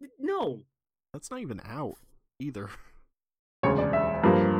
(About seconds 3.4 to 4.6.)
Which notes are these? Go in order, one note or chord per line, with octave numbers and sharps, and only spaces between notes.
E1 D2 C#3 C#5
D5
E5
G2 F3 A#3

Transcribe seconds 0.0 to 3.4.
no, that's not even out either.